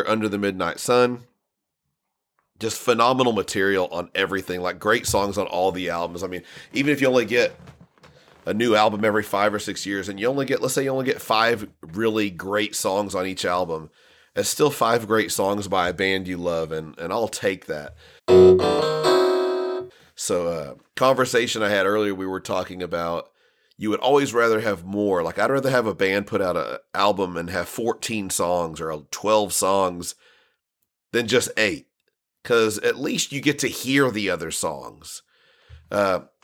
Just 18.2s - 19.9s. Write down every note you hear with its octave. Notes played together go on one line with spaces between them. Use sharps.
F#2 B2 F#3
E2 D3 G3
D#3 C4
C4 C#4 D#4 E4 F#4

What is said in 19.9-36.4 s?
So, uh, conversation I had earlier, we were talking about you would always rather have more. Like, I'd rather have a band put out an album and have 14 songs or 12 songs than just eight, because at least you get to hear the other songs. Uh,